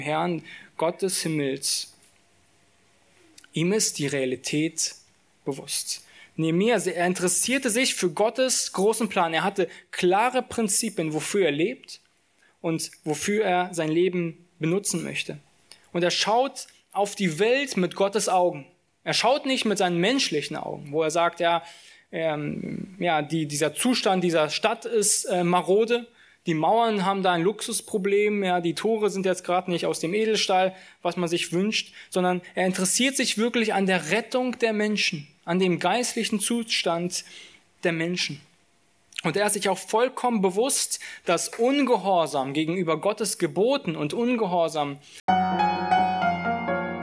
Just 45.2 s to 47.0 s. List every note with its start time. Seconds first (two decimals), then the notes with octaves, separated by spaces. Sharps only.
45.28 F#2 F#5
45.52 F3
45.59 G#5
45.76 F3
45.91 F#5
45.98 F#2
46.22 F2 F5
46.45 A#3 F5
46.68 F3 C#5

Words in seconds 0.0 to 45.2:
Herrn, Gott des Himmels. Ihm ist die Realität bewusst. Nehemiah, er interessierte sich für Gottes großen Plan. Er hatte klare Prinzipien, wofür er lebt und wofür er sein Leben benutzen möchte. Und er schaut auf die Welt mit Gottes Augen. Er schaut nicht mit seinen menschlichen Augen, wo er sagt, ja, ähm, ja die, dieser Zustand dieser Stadt ist äh, marode, die Mauern haben da ein Luxusproblem, ja, die Tore sind jetzt gerade nicht aus dem Edelstahl, was man sich wünscht, sondern er interessiert sich wirklich an der Rettung der Menschen, an dem geistlichen Zustand der Menschen. Und er ist sich auch vollkommen bewusst, dass Ungehorsam gegenüber Gottes Geboten und Ungehorsam